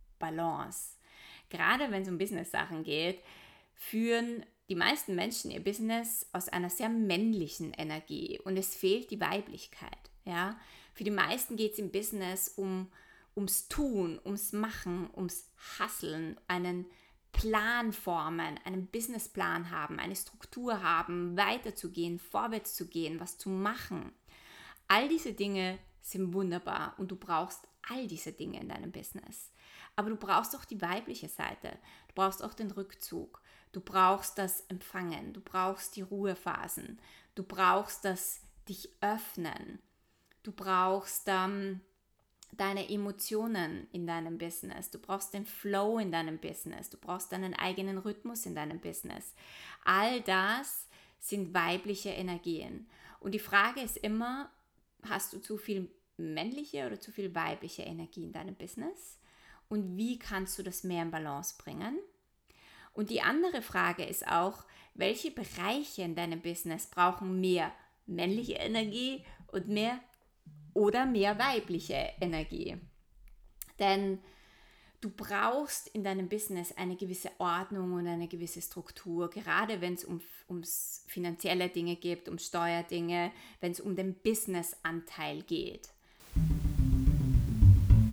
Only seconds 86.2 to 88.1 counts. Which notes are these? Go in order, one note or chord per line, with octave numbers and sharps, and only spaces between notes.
D#3
D3
D3
C3
C3
D3
C3
A#2
A2
G2
G2
A2